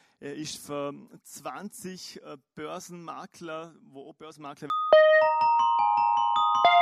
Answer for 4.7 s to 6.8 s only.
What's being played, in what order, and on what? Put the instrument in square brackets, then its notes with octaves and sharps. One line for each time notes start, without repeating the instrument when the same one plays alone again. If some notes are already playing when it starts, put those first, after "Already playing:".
Already playing: [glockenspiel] D#6
[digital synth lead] D#5
[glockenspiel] A#5
A#5
C6
G#5
A#5
C6
D#6
C6
[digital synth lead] F5